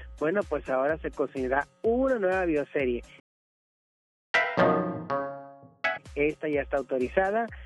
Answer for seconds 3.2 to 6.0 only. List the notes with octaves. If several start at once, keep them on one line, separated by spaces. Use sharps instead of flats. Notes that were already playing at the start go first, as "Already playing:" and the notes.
B4 E5 F5 G5 A#5
B1 F#2 D#3 F3
C#3
E5 F#5 G#5